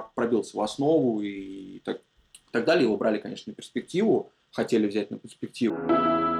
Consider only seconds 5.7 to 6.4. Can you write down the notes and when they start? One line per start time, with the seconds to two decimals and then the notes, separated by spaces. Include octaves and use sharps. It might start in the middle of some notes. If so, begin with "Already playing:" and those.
Already playing: E2 C#3 E3
5.89 E4